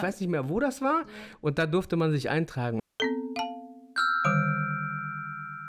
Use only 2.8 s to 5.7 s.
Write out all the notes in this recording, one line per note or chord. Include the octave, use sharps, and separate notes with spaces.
B3 C4 A4
F5 A5
E6 F6 G6
D3 D#3 G3 D7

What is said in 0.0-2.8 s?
Ich weiß nicht mehr, wo das war. Und da durfte man sich eintragen.